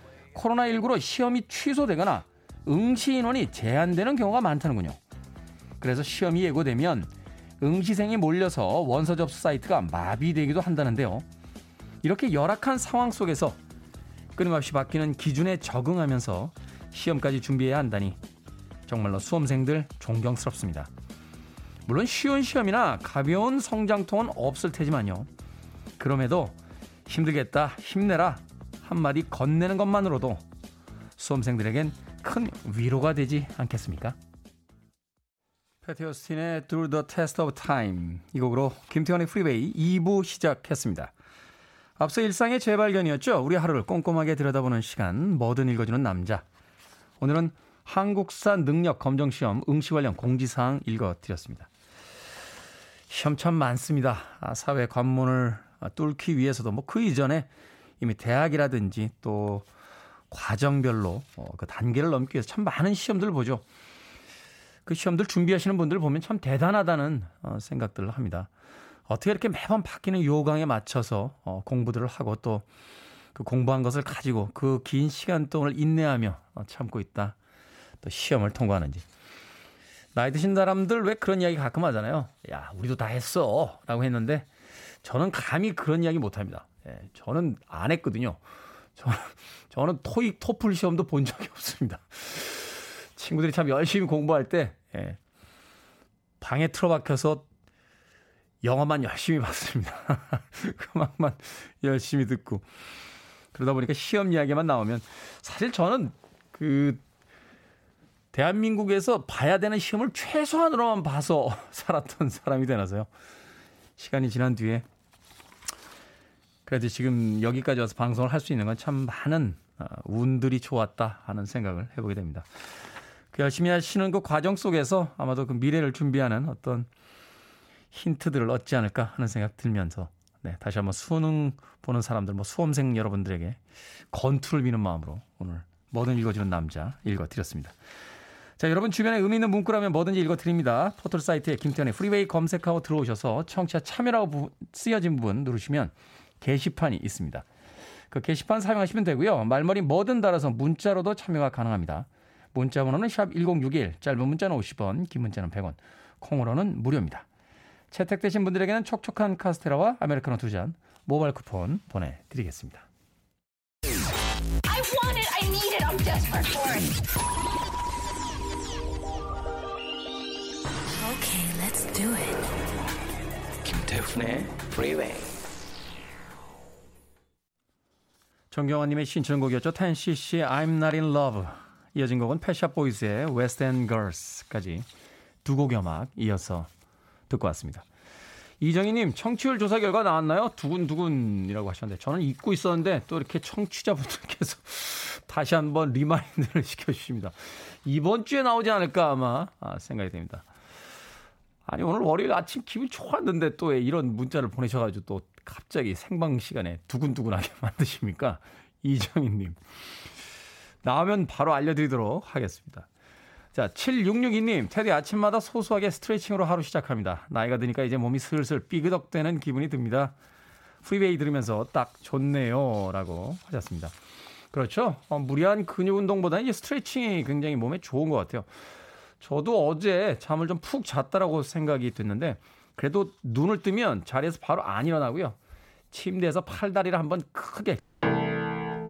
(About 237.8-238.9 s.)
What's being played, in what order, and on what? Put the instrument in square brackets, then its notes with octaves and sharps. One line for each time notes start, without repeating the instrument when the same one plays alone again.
[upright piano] C2 [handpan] E3 A3 A4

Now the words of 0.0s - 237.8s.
코로나19로 시험이 취소되거나 응시 인원이 제한되는 경우가 많다는군요. 그래서 시험이 예고되면 응시생이 몰려서 원서 접수 사이트가 마비되기도 한다는데요. 이렇게 열악한 상황 속에서 끊임없이 바뀌는 기준에 적응하면서 시험까지 준비해야 한다니 정말로 수험생들 존경스럽습니다. 물론 쉬운 시험이나 가벼운 성장통은 없을 테지만요. 그럼에도 힘들겠다, 힘내라 한마디 건네는 것만으로도 수험생들에겐 큰 위로가 되지 않겠습니까? Patti Austin의 Through the Test of Time 이 곡으로 김태훈의 프리웨이 2부 시작했습니다. 앞서 일상의 재발견이었죠. 우리 하루를 꼼꼼하게 들여다보는 시간 뭐든 읽어주는 남자. 오늘은 한국산 능력 검정시험 응시 관련 공지사항 읽어드렸습니다. 시험 참 많습니다. 아, 사회 관문을 뚫기 위해서도 뭐그 이전에 이미 대학이라든지 또 과정별로 어, 그 단계를 넘기 위해서 참 많은 시험들을 보죠. 그 시험들 준비하시는 분들 보면 참 대단하다는 어, 생각들을 합니다. 어떻게 이렇게 매번 바뀌는 요강에 맞춰서 어, 공부들을 하고 또그 공부한 것을 가지고 그긴 시간 동안을 인내하며 참고 있다. 또 시험을 통과하는지. 나이 드신 사람들 왜 그런 이야기 가끔 하잖아요. 야, 우리도 다 했어. 라고 했는데 저는 감히 그런 이야기 못 합니다. 예, 저는 안 했거든요. 저는, 저는 토익, 토플 시험도 본 적이 없습니다. 친구들이 참 열심히 공부할 때, 예, 방에 틀어박혀서 영어만 열심히 봤습니다. 음악만 열심히 듣고. 그러다 보니까 시험 이야기만 나오면 사실 저는 그 대한민국에서 봐야 되는 시험을 최소한으로만 봐서 살았던 사람이 되나서요. 시간이 지난 뒤에 그래도 지금 여기까지 와서 방송을 할수 있는 건참 많은 어, 운들이 좋았다 하는 생각을 해보게 됩니다. 그 열심히 하시는 그 과정 속에서 아마도 그 미래를 준비하는 어떤 힌트들을 얻지 않을까 하는 생각 들면서 네, 다시 한번 수능 보는 사람들, 뭐 수험생 여러분들에게 건투를 비는 마음으로 오늘 뭐든 읽어주는 남자 읽어드렸습니다. 자, 여러분 주변에 의미 있는 문구라면 뭐든지 읽어드립니다. 포털 사이트에 김태훈의 프리웨이 검색하고 들어오셔서 청취자 참여라고 쓰여진 부분 누르시면 게시판이 있습니다. 그 게시판 사용하시면 되고요. 말머리 뭐든 달아서 문자로도 참여가 가능합니다. 문자 번호는 샵 1061, 짧은 문자는 50원, 긴 문자는 100원, 콩으로는 무료입니다. 채택되신 분들에게는 촉촉한 카스테라와 아메리카노 두잔 모바일 쿠폰 보내드리겠습니다. I want it, I need it, I'm desperate for it. Okay, let's do it. 김태훈의 Freeway. 정경환님의 신청곡이었죠. 10cc I'm Not In Love. 이어진 곡은 Pet Shop Boys의 West End Girls까지 두 곡의 음악 이어서 듣고 왔습니다. 이정희님, 청취율 조사 결과 나왔나요? 두근두근이라고 하셨는데, 저는 잊고 있었는데, 또 이렇게 청취자분들께서 다시 한번 remind를 시켜주십니다. 이번 주에 나오지 않을까 아마 아, 생각이 됩니다. 아니, 오늘 월요일 아침 기분 좋았는데 또 이런 문자를 보내셔가지고 또 갑자기 생방 시간에 두근두근하게 만드십니까? 이정희님. 나오면 바로 알려드리도록 하겠습니다. 자, 7662님, 테디 아침마다 소소하게 스트레칭으로 하루 시작합니다. 나이가 드니까 이제 몸이 슬슬 삐그덕대는 기분이 듭니다. 프리웨이 들으면서 딱 좋네요. 라고 하셨습니다. 그렇죠. 어, 무리한 근육 운동보다는 이제 스트레칭이 굉장히 몸에 좋은 것 같아요. 저도 어제 잠을 좀푹 잤다라고 생각이 됐는데, 그래도 눈을 뜨면 자리에서 바로 안 일어나고요. 침대에서 팔다리를 한번 크게